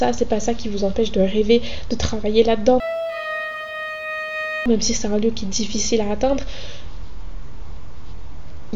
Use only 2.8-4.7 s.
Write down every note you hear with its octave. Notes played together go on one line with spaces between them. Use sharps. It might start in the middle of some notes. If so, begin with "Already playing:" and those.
Already playing: E5
D#5
D#5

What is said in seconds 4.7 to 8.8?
même si c'est un lieu qui est difficile à atteindre. Il